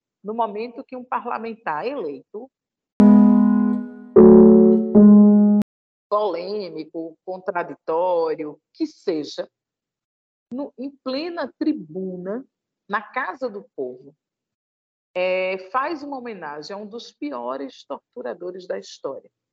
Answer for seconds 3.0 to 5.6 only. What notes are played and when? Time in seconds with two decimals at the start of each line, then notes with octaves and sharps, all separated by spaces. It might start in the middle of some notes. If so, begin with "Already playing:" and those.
Already playing: G#3 B3
4.16 F#3 A3
4.95 G#3